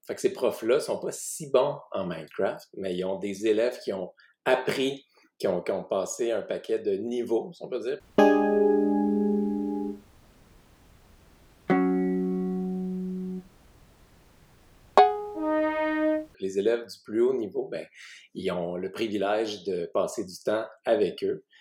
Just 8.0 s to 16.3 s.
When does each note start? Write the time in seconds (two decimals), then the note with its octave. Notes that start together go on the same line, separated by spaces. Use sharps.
8.18 G#3 D4 G4 G#4 G#5
11.70 F#3 C#4
14.97 G#4 F#5
15.37 D#4